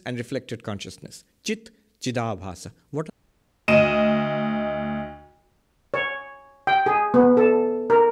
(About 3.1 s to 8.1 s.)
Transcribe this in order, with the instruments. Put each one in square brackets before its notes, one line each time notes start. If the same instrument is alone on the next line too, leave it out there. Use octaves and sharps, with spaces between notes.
[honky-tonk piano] D2 D#5 D#7 E7
[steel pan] C#5
G5
G#4
B3
A4
A#4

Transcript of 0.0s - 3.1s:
and reflected consciousness. Chit, chidabhasa. What